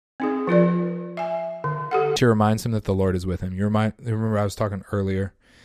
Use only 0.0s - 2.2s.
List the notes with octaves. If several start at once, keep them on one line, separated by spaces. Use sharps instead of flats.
C4 D#4 G#4
F3 F4 A#4 D5
E5 G#5
D3
G4 A4 F#5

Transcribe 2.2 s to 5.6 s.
she reminds him that the Lord is with him. You remind remember I was talking earlier